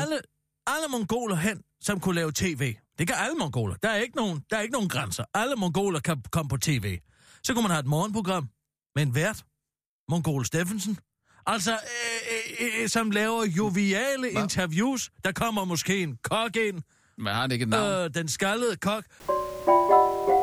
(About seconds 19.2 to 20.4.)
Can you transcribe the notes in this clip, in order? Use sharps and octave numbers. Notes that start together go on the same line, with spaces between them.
F#4 C#5 D5 C6
F4 D5 E5 G5 B5
G4 D5 D#5 F#5 B5 E6
G4 C5 F5 F#5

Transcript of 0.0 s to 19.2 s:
alle, alle mongoler hen, som kunne lave tv. Det kan alle mongoler. Der er ikke nogen, der er ikke nogen grænser. Alle mongoler kan komme på tv. Så kunne man have et morgenprogram med en vært, Mongol Steffensen. Altså, øh, øh, øh, som laver joviale Hva? interviews. Der kommer måske en kok ind, Men har han ikke et navn? øh, den skaldede kok,